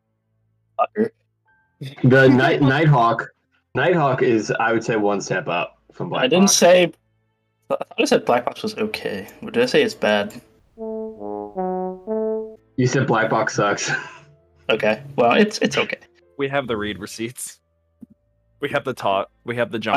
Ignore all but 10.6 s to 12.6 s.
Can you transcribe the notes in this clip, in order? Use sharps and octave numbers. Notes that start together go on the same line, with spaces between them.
A3
G#2
F#3
A3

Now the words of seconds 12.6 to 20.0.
You said Black Box sucks. Okay. Well, it's it's okay. We have the read receipts. We have the talk. We have the John.